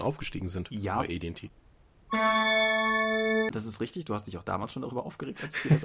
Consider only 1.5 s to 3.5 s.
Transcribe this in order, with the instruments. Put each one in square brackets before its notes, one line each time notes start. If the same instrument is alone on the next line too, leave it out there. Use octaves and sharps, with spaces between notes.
[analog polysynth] A3 A6 C#7 [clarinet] C#6